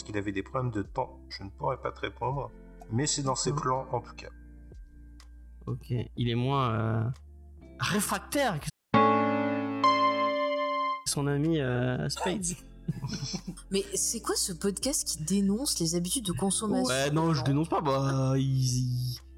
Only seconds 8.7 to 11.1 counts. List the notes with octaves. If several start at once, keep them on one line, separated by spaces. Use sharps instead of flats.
A2 C#4 D4
D5 C6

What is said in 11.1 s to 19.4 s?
son ami euh, Spades. Mais c'est quoi ce podcast qui dénonce les habitudes de consommation Ouais, non, je dénonce pas. Bah, il- il-